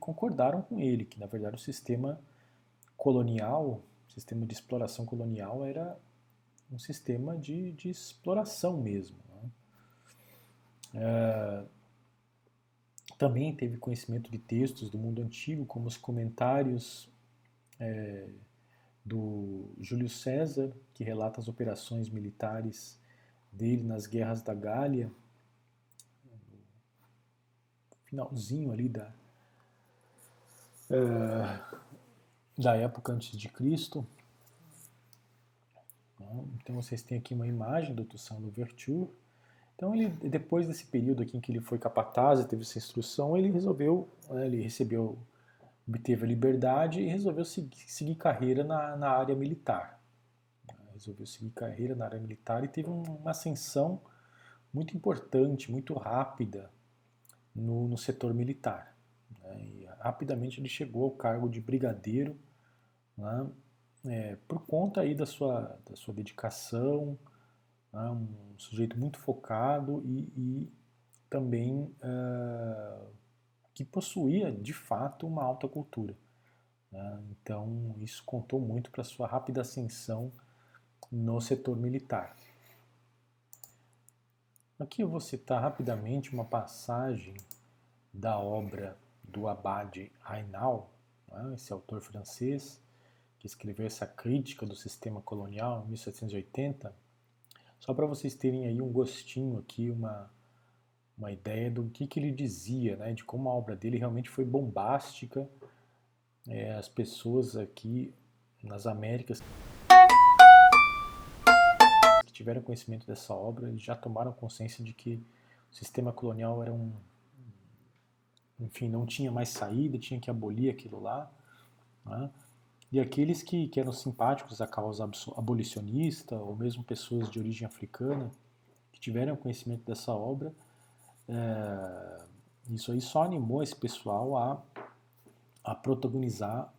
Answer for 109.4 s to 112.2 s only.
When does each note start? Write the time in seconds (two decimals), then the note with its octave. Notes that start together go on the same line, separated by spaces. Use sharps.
109.90 F#4
110.09 B5
110.39 F#5
110.72 D6
111.47 F5
111.80 A5
112.03 E5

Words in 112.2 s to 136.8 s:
que tiveram conhecimento dessa obra já tomaram consciência de que o sistema colonial era um, enfim, não tinha mais saída, tinha que abolir aquilo lá. Né? E aqueles que, que eram simpáticos à causa abolicionista, ou mesmo pessoas de origem africana, que tiveram conhecimento dessa obra, é, isso aí só animou esse pessoal a, a protagonizar